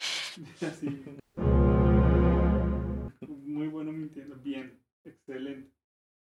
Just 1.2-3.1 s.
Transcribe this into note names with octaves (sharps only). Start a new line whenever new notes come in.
C#2 B2 F3 G#3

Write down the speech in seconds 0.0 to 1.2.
Así,